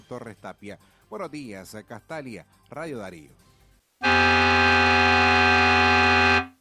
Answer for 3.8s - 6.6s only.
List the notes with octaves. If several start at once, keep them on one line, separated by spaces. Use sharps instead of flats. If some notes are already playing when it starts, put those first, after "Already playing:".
F2 B3 G4 C5 G#5